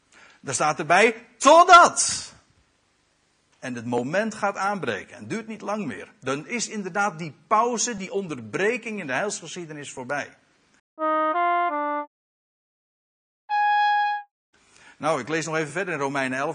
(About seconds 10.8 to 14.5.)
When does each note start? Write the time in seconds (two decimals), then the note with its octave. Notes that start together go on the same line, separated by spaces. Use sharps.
11.00 D#4
11.34 F4
11.70 D4
13.50 G#5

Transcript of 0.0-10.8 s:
Daar staat erbij, totdat. En het moment gaat aanbreken. En duurt niet lang meer. Dan is inderdaad die pauze, die onderbreking in de heilsgeschiedenis voorbij.